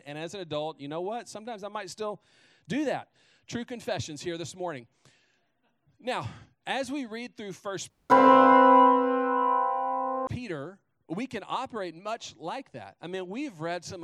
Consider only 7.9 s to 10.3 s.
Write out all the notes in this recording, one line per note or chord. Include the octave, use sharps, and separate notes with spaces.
C4 B4 F5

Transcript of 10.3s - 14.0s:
Peter, we can operate much like that. I mean, we've read some